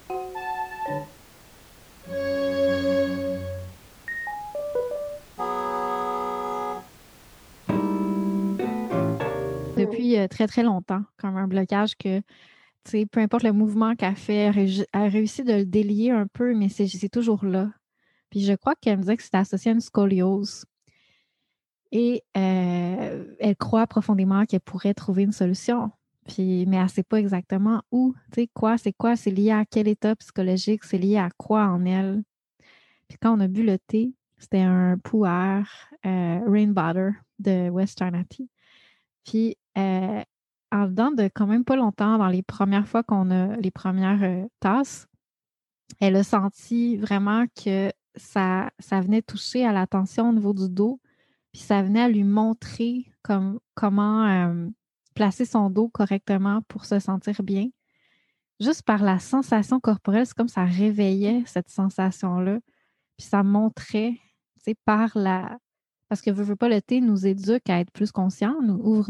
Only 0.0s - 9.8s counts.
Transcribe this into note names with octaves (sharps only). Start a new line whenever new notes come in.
F#4 F#5
A5
D3 D4 C#5
F#2 C#5
A#6
G#5
D5
B4
D5
F#3 B3 G#4
G3 G#3 A#3 D#4 E4
A3 B3 F#4
A2 E3 A#3 C#4 F4 G4
D#2 C3 D4 A#4 C#5 A5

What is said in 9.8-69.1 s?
depuis euh, très, très longtemps, comme un blocage que, peu importe le mouvement qu'elle fait, elle, a réussi de le délier un peu, mais c'est toujours là. Puis je crois qu'elle me disait que c'était associé à une scoliose. Et euh, elle croit profondément qu'elle pourrait trouver une solution. Puis, mais elle ne sait pas exactement où, quoi, c'est quoi, c'est lié à quel état psychologique, c'est lié à quoi en elle? Puis quand on a bu le thé, c'était un puer euh, Rain Butter de Western Puis, euh, en dedans de quand même pas longtemps, dans les premières fois qu'on a les premières euh, tasses, elle a senti vraiment que ça, ça venait toucher à l'attention au niveau du dos, puis ça venait à lui montrer comme, comment placer son dos correctement pour se sentir bien. Juste par la sensation corporelle, c'est comme ça réveillait cette sensation-là, puis ça montrait par la. Parce que veut, veut pas, le thé nous éduque à être plus conscient, nous ouvre